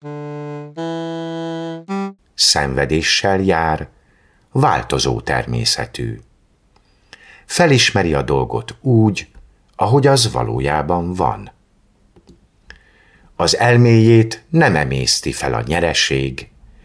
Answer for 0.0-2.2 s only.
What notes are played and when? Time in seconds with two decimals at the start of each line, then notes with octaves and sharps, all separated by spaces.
0.04 D3
0.78 E3
1.89 G3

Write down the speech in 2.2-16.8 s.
szenvedéssel jár, változó természetű. Felismeri a dolgot úgy, ahogy az valójában van. Az elméjét nem emészti fel a nyereség,